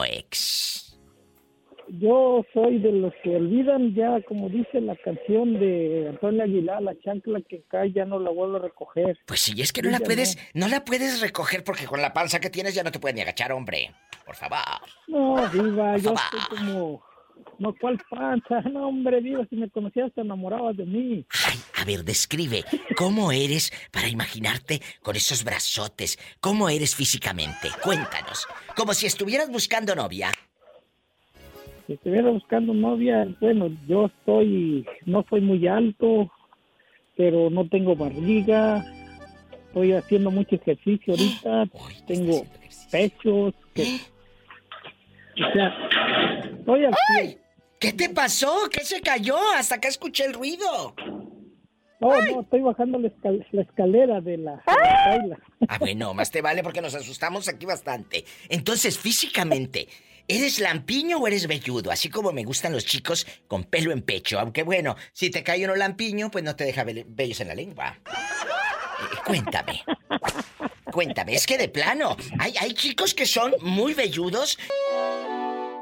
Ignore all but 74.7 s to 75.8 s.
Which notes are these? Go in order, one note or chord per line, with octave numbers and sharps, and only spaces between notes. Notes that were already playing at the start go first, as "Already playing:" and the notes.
Already playing: C#5
B3 E4 G4
B3 D4 F#4 A4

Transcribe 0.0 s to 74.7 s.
ex? Yo soy de los que olvidan ya, como dice la canción de Antonio Aguilar, la chancla que cae ya no la vuelvo a recoger. Pues sí, es que no la puedes, no la puedes recoger porque con la panza que tienes ya no te puedes ni agachar, hombre. Por favor. No, Diva, yo estoy como... No, ¿cuál panza? No, hombre, Diva, si me conocías te enamorabas de mí. A ver, describe cómo eres para imaginarte con esos brazotes. ¿Cómo eres físicamente? Cuéntanos. Como si estuvieras buscando novia. Si estuviera buscando novia, bueno, yo estoy... No soy muy alto, pero no tengo barriga. Estoy haciendo mucho ejercicio ahorita. Tengo pechos. Que, o sea, estoy al ¡Ay! ¿Qué te pasó? ¿Qué se cayó? Hasta acá escuché el ruido. No, no, estoy bajando la, escal- la escalera de la, de la baila. Ah, bueno, más te vale porque nos asustamos aquí bastante. Entonces, físicamente, ¿eres lampiño o eres velludo? Así como me gustan los chicos con pelo en pecho. Aunque bueno, si te cae uno lampiño, pues no te deja vellos en la lengua. Eh, cuéntame. Cuéntame, es que de plano, hay, hay chicos que son muy velludos